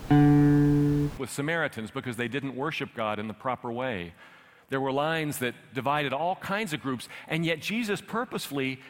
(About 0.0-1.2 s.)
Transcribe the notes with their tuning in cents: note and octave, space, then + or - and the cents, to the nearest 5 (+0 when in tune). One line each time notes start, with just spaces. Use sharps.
D3 -20 F#5 +0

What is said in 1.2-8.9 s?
with Samaritans because they didn't worship God in the proper way. There were lines that divided all kinds of groups, and yet Jesus purposefully